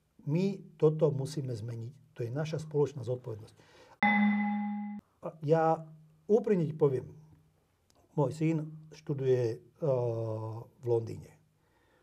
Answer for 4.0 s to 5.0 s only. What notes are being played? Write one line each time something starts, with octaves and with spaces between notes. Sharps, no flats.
G#3